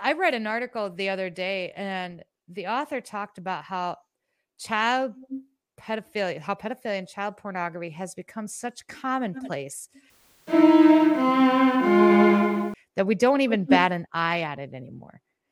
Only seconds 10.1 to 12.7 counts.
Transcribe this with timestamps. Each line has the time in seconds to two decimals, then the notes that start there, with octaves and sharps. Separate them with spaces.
10.50 D#4 E4
11.16 C4
11.82 G#3 F4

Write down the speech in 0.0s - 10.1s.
I read an article the other day, and the author talked about how child pedophilia, how pedophilia and child pornography has become such commonplace